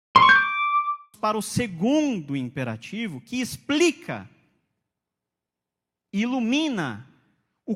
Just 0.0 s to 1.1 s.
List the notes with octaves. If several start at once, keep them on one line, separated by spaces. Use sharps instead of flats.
C6
C#6
G6
D6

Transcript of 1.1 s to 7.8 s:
para o segundo imperativo, que explica, ilumina o